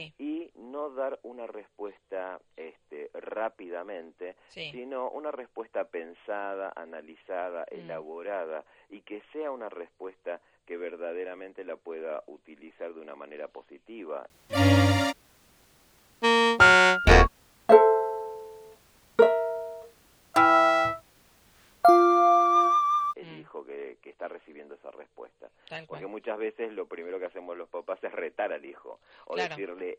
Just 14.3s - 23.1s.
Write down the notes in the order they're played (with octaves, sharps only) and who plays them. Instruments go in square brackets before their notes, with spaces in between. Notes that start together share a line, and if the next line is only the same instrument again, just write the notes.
[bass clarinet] G2 [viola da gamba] C#4 [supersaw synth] D5 F5 A#5
[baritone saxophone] A#3
[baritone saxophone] F#3 [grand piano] F6
[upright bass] D#1 [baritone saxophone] F2 [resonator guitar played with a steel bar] G#3 A#3 F#4
[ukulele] A4 C5 E5
A#4 E5
[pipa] E3 [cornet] E5 [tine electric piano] G5 E6 F6
[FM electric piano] F4 F5 [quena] D6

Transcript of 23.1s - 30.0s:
el mm. hijo que, que, está recibiendo esa respuesta. Porque muchas veces lo primero que hacemos los papás es retar al hijo o decirle,